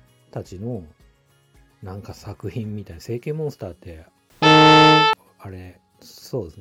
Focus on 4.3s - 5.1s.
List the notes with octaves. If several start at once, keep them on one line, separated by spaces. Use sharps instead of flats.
D#3 A4